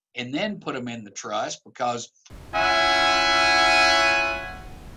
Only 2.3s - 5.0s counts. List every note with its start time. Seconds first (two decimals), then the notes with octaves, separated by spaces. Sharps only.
2.54 C#4 E4 F4 E5 F#5 G#5